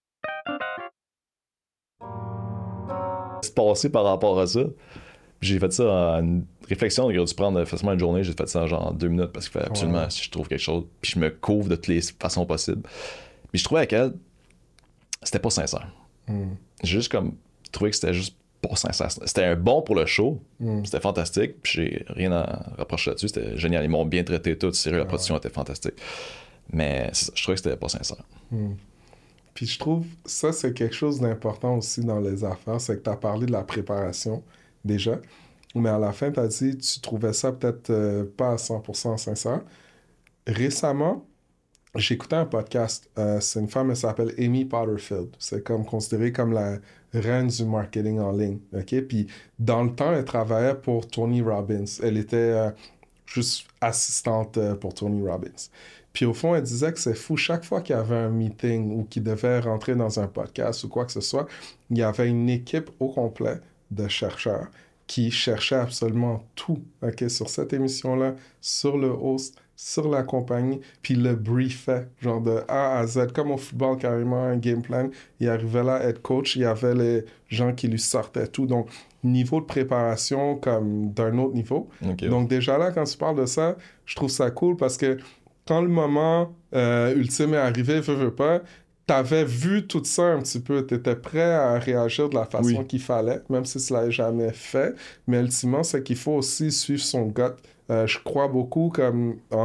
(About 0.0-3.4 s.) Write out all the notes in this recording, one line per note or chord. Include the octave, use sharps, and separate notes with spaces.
D#5 G5
C4 D4 F5
C5 D#5 F5 F#5
F4 G4 C#5 F5
F#2 A2 G3 A#3
F#3 C4 C#4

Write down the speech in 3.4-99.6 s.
se passer par rapport à ça. J'ai fait ça en une réflexion, j'ai dû prendre facilement une journée, j'ai fait ça en genre deux minutes parce qu'il fallait absolument, si je trouve quelque chose, puis je me couvre de toutes les façons possibles. Puis je trouvais avec elle, c'était pas sincère. Hmm. J'ai juste comme trouvé que c'était juste pas sincère. C'était un bon pour le show. Hmm. C'était fantastique. Puis j'ai rien à reprocher là-dessus. C'était génial. Ils m'ont bien traité tout. Sérieux, la production était fantastique. Mais je trouvais que c'était pas sincère. Hmm. Puis je trouve ça, c'est quelque chose d'important aussi dans les affaires. C'est que tu as parlé de la préparation déjà. Mais à la fin, tu as dit tu trouvais ça peut-être euh, pas à 100% sincère. Récemment, J'écoutais un podcast. Euh, c'est une femme, elle s'appelle Amy Potterfield. C'est comme considéré comme la reine du marketing en ligne. OK? Puis dans le temps, elle travaillait pour Tony Robbins. Elle était euh, juste assistante euh, pour Tony Robbins. Puis au fond, elle disait que c'est fou. Chaque fois qu'il y avait un meeting ou qu'il devait rentrer dans un podcast ou quoi que ce soit, il y avait une équipe au complet de chercheurs qui cherchaient absolument tout ok, sur cette émission-là, sur le host, sur la compagnie, puis le briefait, genre de A à Z, comme au football carrément, un game plan. Il arrivait là, être coach, il y avait les gens qui lui sortaient tout. Donc, niveau de préparation comme d'un autre niveau. Donc, déjà là, quand tu parles de ça, je trouve ça cool parce que quand le moment euh, ultime est arrivé, veux, veux pas, t'avais vu tout ça un petit peu, t'étais prêt à réagir de la façon qu'il fallait, même si cela n'est jamais fait. Mais ultimement, c'est qu'il faut aussi suivre son gut. Euh, je crois beaucoup comme en